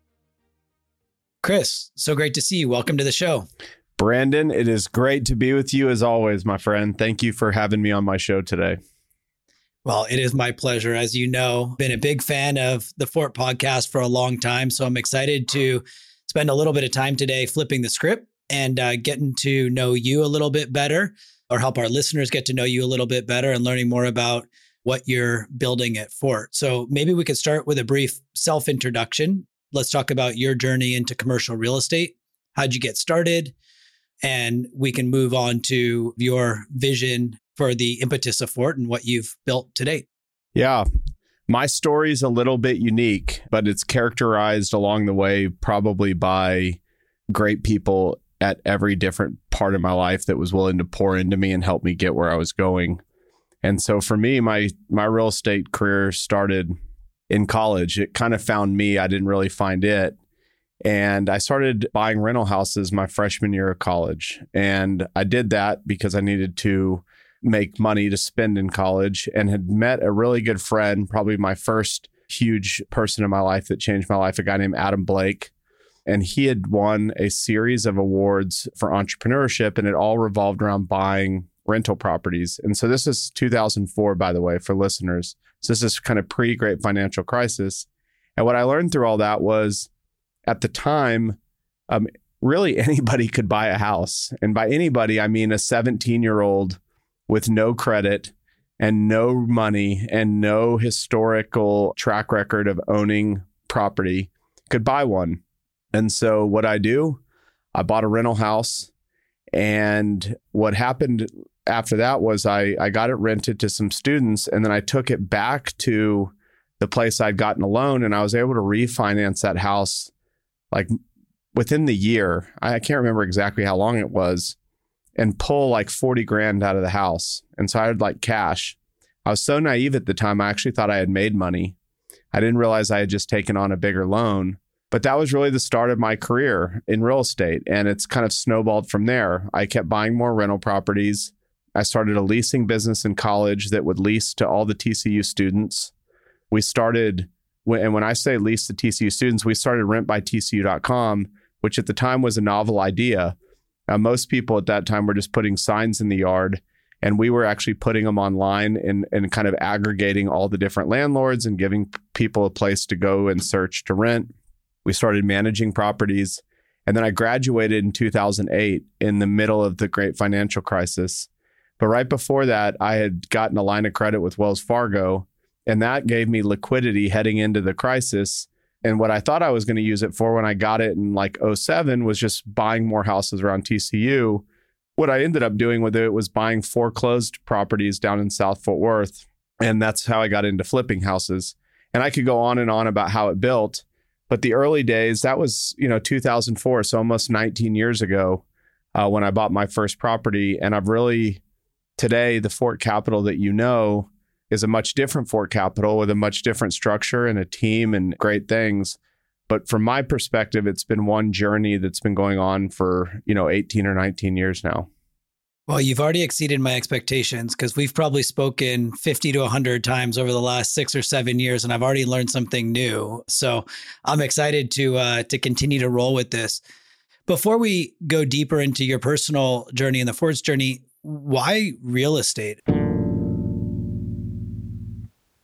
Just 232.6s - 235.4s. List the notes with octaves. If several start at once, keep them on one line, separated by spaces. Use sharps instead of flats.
A1 F#2 A#2 D3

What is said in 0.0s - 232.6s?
Chris, so great to see you. Welcome to the show. Brandon, it is great to be with you as always, my friend. Thank you for having me on my show today. Well, it is my pleasure. As you know, been a big fan of the Fort podcast for a long time. So I'm excited to spend a little bit of time today flipping the script and uh, getting to know you a little bit better or help our listeners get to know you a little bit better and learning more about what you're building at Fort. So maybe we could start with a brief self introduction. Let's talk about your journey into commercial real estate. How'd you get started? And we can move on to your vision for the impetus of Fort and what you've built to date. Yeah. My story is a little bit unique, but it's characterized along the way probably by great people at every different part of my life that was willing to pour into me and help me get where I was going. And so for me, my my real estate career started in college. It kind of found me. I didn't really find it. And I started buying rental houses my freshman year of college. And I did that because I needed to make money to spend in college and had met a really good friend, probably my first huge person in my life that changed my life, a guy named Adam Blake and he had won a series of awards for entrepreneurship, and it all revolved around buying rental properties. And so this is 2004, by the way, for listeners. So this is kind of pre great financial crisis. And what I learned through all that was at the time, um, really anybody could buy a house. And by anybody, I mean a 17 year old with no credit and no money and no historical track record of owning property could buy one. And so what I do, I bought a rental house. And what happened after that was I, I got it rented to some students and then I took it back to the place I'd gotten a loan and I was able to refinance that house like within the year. I can't remember exactly how long it was and pull like 40 grand out of the house. And so I had like cash. I was so naive at the time. I actually thought I had made money. I didn't realize I had just taken on a bigger loan. But that was really the start of my career in real estate. And it's kind of snowballed from there. I kept buying more rental properties. I started a leasing business in college that would lease to all the TCU students. We started, and when I say lease to TCU students, we started rentbytcu.com, which at the time was a novel idea. Uh, most people at that time were just putting signs in the yard, and we were actually putting them online and, and kind of aggregating all the different landlords and giving people a place to go and search to rent. We started managing properties. And then I graduated in 2008 in the middle of the great financial crisis. But right before that, I had gotten a line of credit with Wells Fargo, and that gave me liquidity heading into the crisis. And what I thought I was going to use it for when I got it in like 07 was just buying more houses around TCU. What I ended up doing with it was buying foreclosed properties down in South Fort Worth. And that's how I got into flipping houses. And I could go on and on about how it built. But the early days, that was, you know, 2004, so almost 19 years ago uh, when I bought my first property. And I've really, today, the Fort Capital that you know is a much different Fort Capital with a much different structure and a team and great things. But from my perspective, it's been one journey that's been going on for, you know, 18 or 19 years now. Well, you've already exceeded my expectations because we've probably spoken 50 to 100 times over the last six or seven years, and I've already learned something new. So I'm excited to uh, to continue to roll with this. Before we go deeper into your personal journey and the Fort's journey, why real estate?